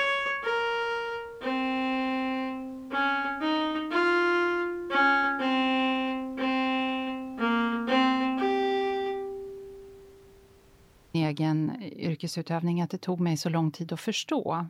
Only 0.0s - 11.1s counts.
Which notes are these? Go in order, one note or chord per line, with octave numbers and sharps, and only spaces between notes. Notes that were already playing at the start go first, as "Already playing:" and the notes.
Already playing: C#5
A#4
C4
C#4
D#4
F4
C#4
C4
C4
A#3
C4
G4